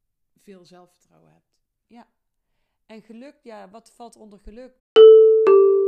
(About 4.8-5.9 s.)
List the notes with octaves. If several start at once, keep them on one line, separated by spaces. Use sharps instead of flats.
A4
G4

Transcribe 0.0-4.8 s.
veel zelfvertrouwen hebt. Ja. En geluk, ja, wat valt onder geluk?